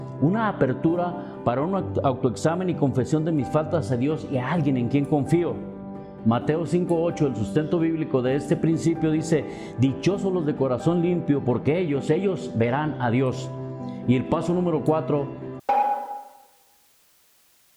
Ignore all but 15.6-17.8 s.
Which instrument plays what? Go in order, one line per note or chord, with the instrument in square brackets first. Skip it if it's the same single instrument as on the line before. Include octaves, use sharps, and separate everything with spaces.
[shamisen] B4 G#5 B5